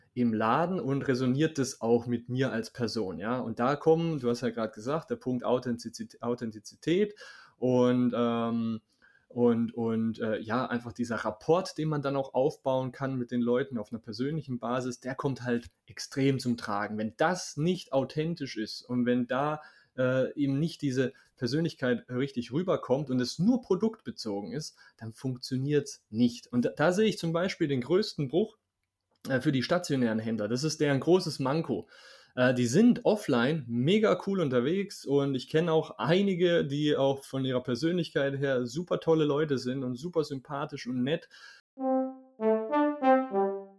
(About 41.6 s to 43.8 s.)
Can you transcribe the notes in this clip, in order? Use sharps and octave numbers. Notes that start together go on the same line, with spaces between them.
C4
A3
D4
C4
G3